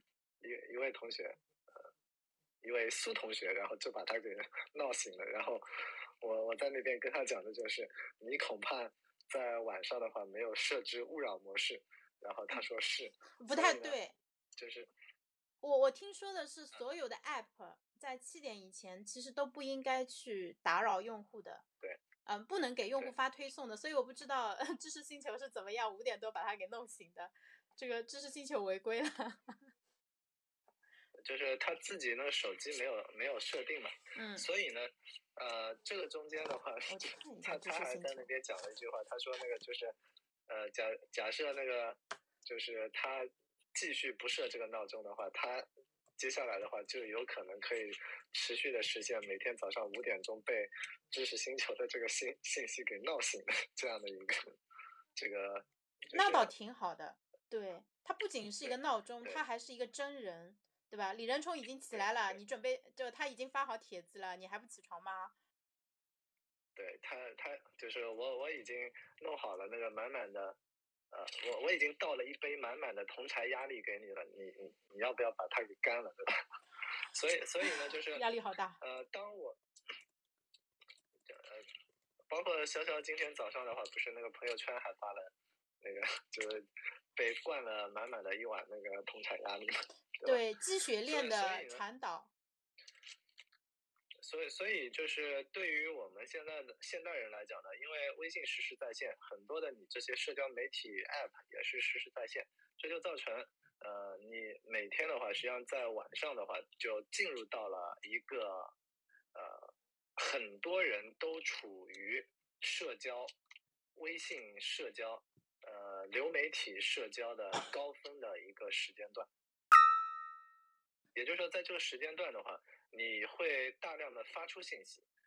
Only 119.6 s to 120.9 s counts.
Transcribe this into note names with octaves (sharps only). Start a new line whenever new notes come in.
D#6 E6 A#6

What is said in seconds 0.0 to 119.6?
一一位同学，呃，一位苏同学，然后就把他给闹醒了。然后我我在那边跟他讲的就是，你恐怕在晚上的话没有设置勿扰模式。然后他说是，不太对，就是 我我听说的是所有的 app。在七点以前，其实都不应该去打扰用户的。对，嗯，不能给用户发推送的。所以我不知道知识星球是怎么样五点多把它给弄醒的。这个知识星球违规了。就是他自己那个手机没有没有设定嘛。嗯。所以呢，呃，这个中间的话，他他还在那边讲了一句话，他说那个就是，呃，假假设那个就是他继续不设这个闹钟的话，他。接下来的话，就有可能可以持续的实现每天早上五点钟被知识星球的这个信信息给闹醒的这样的一个这个。那倒挺好的，对，它不仅是一个闹钟，它还是一个真人，对吧？李仁冲已经起来了，你准备就他已经发好帖子了，你还不起床吗？对他，他就是我，我已经弄好了那个满满的。呃，我我已经倒了一杯满满的铜柴压力给你了，你你你要不要把它给干了，对吧？所以所以呢，就是 压力好大。呃，当我呃，包括潇潇今天早上的话，不是那个朋友圈还发了那个，就是被灌了满满的一碗那个铜柴压力嘛？对，积雪链的传导。所以，所以就是对于我们现在的现代人来讲呢，因为微信实时在线，很多的你这些社交媒体 App 也是实时在线，这就造成，呃，你每天的话，实际上在晚上的话，就进入到了一个，呃，很多人都处于社交、微信社交、呃，流媒体社交的高峰的一个时间段，